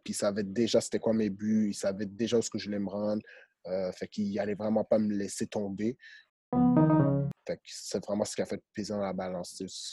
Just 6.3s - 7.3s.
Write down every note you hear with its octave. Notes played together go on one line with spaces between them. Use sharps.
C#2 C#3 F3 B3
D#3 D#4
D#4
C#3 C#4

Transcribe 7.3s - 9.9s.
C'est vraiment ce qui a fait peser dans la balance.